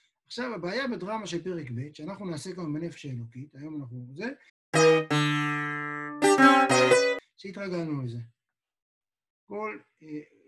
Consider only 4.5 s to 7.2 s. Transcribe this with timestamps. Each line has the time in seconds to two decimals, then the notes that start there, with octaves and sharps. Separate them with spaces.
4.74 D#3 D#5
5.10 D3
6.22 D4 G4
6.38 C4 C#4
6.69 B2 D#5
6.91 B4